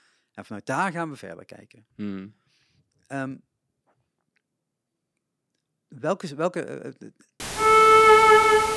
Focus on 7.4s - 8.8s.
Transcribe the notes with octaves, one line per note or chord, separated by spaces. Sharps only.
A4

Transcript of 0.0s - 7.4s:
En vanuit daar gaan we verder kijken. Hmm. Ehm, welke, welke,